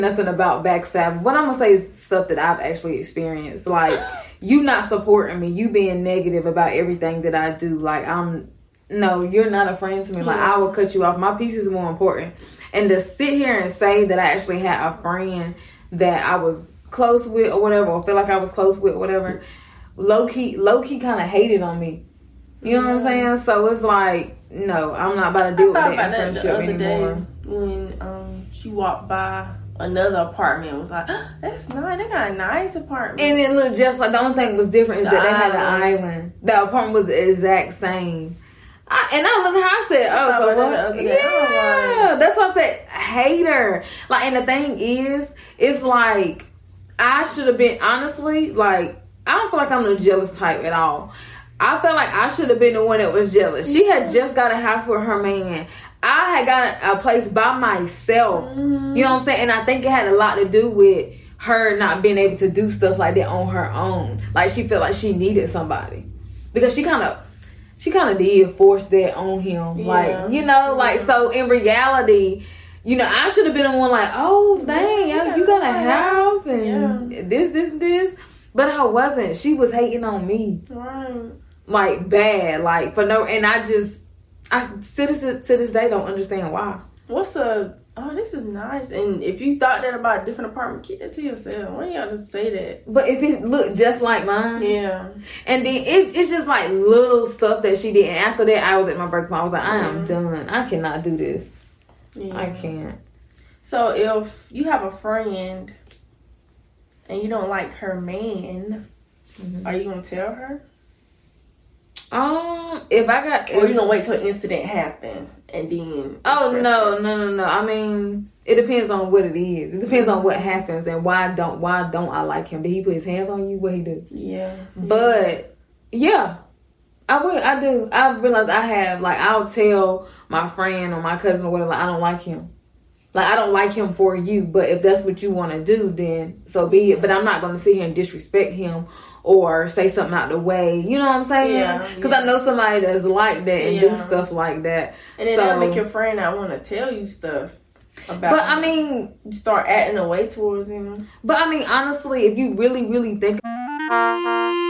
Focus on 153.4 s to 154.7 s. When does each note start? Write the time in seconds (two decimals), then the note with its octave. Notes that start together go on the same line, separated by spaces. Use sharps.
153.45 A#3
153.57 B3
153.67 D4
153.79 D#4
153.90 A#3 F4
154.25 A#3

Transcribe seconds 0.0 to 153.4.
nothing about backstabbing. What I'm gonna say is stuff that I've actually experienced. Like you not supporting me, you being negative about everything that I do. Like I'm no, you're not a friend to me. Like. I will cut you off. My peace is more important. And to sit here and say that I actually had a friend that I was close with or whatever, or feel like I was close with, whatever, low key, low key, kind of hated on me. You know what I'm saying? So it's like, no, I'm not about to deal with that that friendship anymore. day when um she walked by another apartment. and Was like, that's nice. They got a nice apartment. And it looked just like the only thing was different is The that they had an island. The apartment was the exact same. I, and I looked at her, I said, Oh, so about that the oh, what? I Yeah. That's why I said hater. Like, and the thing is, it's like, I should have been, honestly, like, I don't feel like I'm the jealous type at all. I felt like I should have been the one that was jealous. She had just got a house with her man. I had got a place by myself. Mm-hmm. You know what I'm saying? And I think it had a lot to do with her not being able to do stuff like that on her own. Like she felt like she needed somebody. Because she kind of she kind of did force that on him. Yeah. Like, you know, like so in reality, you know, I should have been the one like, "Oh, dang, Yeah, you got a house and this this this." But I wasn't. She was hating on me right. like bad, like for no and I just I to this to this day don't understand why. What's a oh this is nice and if you thought that about a different apartment, keep that to yourself. Why y'all just say that? But if it looked just like mine, Yeah. And then it, it's just like little stuff that she did. And after that, I was at my break point. I was like, I am Mhm. done. I cannot do this. yeah. I can't. So if you have a friend and you don't like her man, Mhm. are you gonna tell her? Um, if I got, Or you gonna wait till an incident happen and then oh no, it? no, no, no. I mean, it depends on what it is. It depends on what happens and why don't why don't I like him? Did he put his hands on you? What he do? Yeah. But yeah, I will. I do. I realize I have like I'll tell my friend or my cousin or whatever. Like, I don't like him. Like I don't like him for you. But if that's what you want to do, then so be it. But I'm not going to sit here and disrespect him or say something out the way. You know what I'm saying? Yeah, Because yeah. I know somebody that's like that and do stuff like that. And then So- that'll make your friend not want to tell you stuff about But I mean, you start acting away towards him. But I mean, honestly, if you really, really think